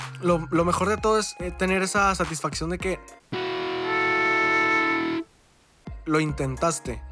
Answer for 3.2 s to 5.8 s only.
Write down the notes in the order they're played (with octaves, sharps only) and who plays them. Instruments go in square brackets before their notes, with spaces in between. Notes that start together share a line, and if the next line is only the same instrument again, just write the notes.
[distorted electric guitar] E4 F#4
[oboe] A4